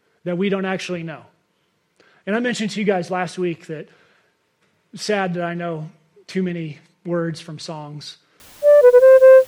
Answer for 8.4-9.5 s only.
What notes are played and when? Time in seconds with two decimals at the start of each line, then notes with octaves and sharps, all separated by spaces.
8.63 D5
8.83 B4
8.93 B4
9.01 C5
9.21 C5